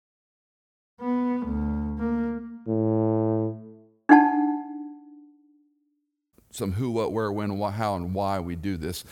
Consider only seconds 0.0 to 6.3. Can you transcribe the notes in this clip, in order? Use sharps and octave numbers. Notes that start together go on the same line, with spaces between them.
B3
D2
A#3
A2
D4 D#4 F#5 A5